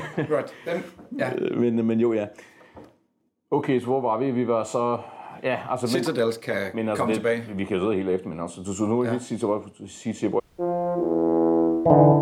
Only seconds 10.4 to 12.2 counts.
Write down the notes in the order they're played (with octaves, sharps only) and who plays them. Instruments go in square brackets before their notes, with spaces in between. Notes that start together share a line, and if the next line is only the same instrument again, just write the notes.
[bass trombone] F3
E2
[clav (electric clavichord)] D3 E3 [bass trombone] D#4